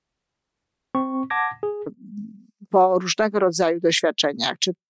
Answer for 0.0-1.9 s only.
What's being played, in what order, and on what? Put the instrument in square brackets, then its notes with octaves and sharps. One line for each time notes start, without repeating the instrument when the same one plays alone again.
[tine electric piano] C4 C#6
F#5 A5 D6 G#6 A#6
G#4